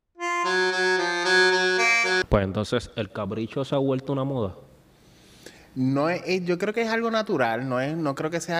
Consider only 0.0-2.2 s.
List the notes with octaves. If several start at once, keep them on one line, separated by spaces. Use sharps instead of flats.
F4
F#3
F#3
F3
F#3
F#3
A#3
F#3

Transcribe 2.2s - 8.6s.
Pues entonces el capricho se ha vuelto una moda. No es, es- yo creo que es algo natural, no es, no creo que sea